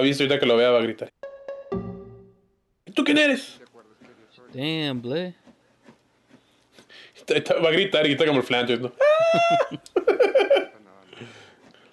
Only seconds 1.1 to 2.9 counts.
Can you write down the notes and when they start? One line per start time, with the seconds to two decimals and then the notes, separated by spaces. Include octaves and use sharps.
1.23 C#5
1.48 C#5
1.72 B1 A#2 F#3 A#3 G4